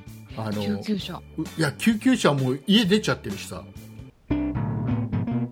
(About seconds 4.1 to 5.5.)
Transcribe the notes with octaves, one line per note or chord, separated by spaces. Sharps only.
C2 C3 D4
B1 A2 D3
D2 A2 C3 B3
G#2 B2 D3 F3
B2 A#3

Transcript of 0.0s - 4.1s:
あの救急車。ういや救急車はもう家出ちゃってるしさ。